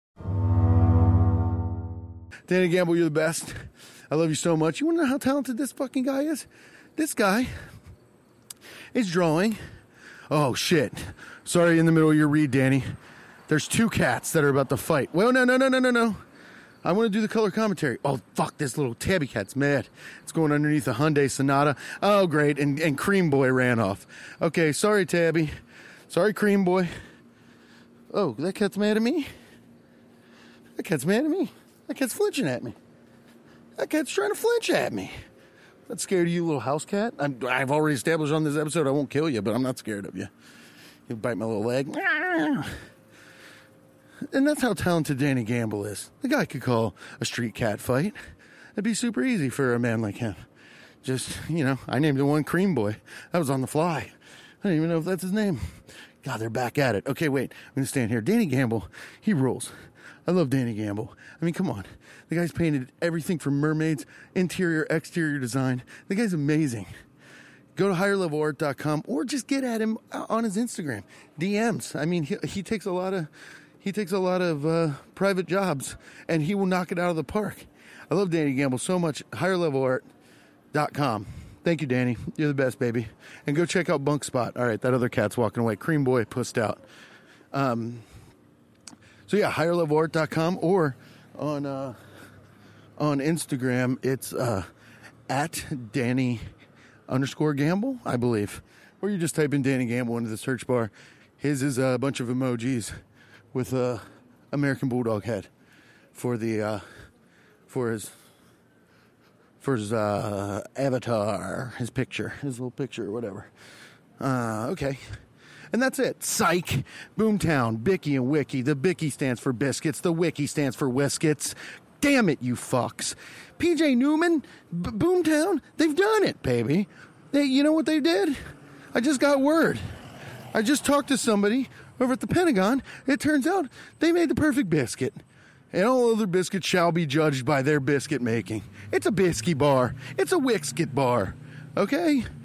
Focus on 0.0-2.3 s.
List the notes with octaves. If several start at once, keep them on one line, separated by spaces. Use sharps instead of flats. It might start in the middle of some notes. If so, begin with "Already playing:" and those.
E2 G2